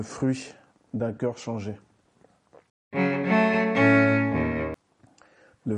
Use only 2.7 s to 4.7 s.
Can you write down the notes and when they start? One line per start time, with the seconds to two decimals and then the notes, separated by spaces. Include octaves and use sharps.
2.93 C#3 F#3
3.26 F#3 A3
3.74 A2 C#4
4.32 D#2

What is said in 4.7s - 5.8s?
Le